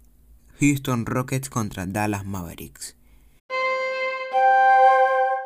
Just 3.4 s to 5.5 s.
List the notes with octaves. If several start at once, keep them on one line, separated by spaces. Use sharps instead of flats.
C5
C5 G5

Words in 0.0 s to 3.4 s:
Houston Rockets contra Dallas Mavericks.